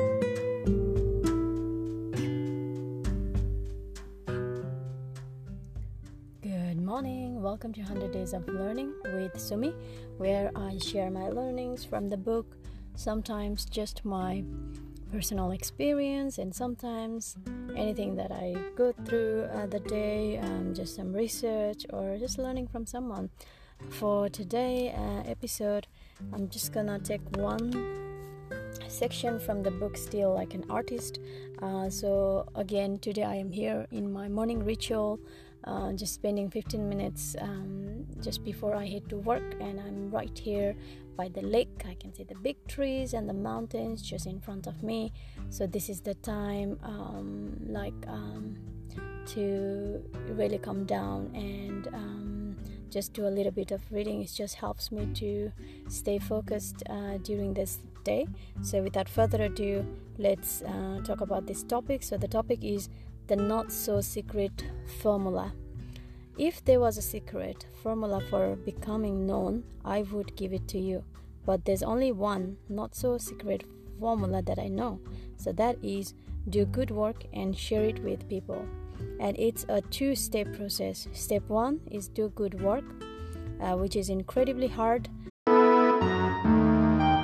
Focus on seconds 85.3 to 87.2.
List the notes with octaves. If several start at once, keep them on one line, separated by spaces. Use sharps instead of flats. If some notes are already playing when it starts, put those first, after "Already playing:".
B3 E4 A4
F#2 A#5
D#2 A3
G5